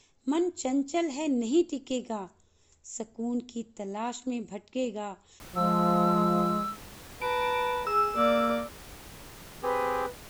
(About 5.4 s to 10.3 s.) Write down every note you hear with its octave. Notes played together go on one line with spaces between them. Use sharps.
F3 G#3 E6
B4 A5 A#5 D7
G#4 E6
A#3 D5
C4 G4 G#4 B4